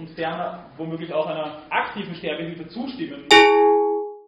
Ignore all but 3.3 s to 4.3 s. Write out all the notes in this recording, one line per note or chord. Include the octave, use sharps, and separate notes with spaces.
E4 G#4 G#5